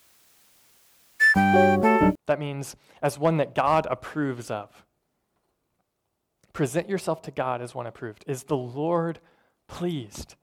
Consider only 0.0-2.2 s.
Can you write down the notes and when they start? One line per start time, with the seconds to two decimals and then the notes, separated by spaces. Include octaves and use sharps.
1.20 A6
1.36 G2 G3 G5
1.54 F#4 G4 C#5
1.83 A3 A4
2.01 D1 F#3 G3 D4 D#4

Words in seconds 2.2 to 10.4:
That means as one that God approves of. Present yourself to God as one approved. Is the Lord pleased?